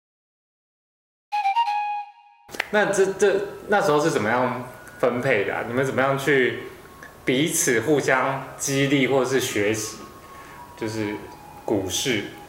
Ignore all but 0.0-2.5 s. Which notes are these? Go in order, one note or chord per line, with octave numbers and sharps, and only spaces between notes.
G#5
G5
A#5
G#5